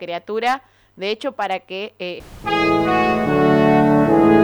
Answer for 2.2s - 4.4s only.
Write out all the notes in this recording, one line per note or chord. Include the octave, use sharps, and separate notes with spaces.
A2 E3 G#3 G#4
F#4
D3 F#3 A3 F#4
A2 E3 G#3 G#4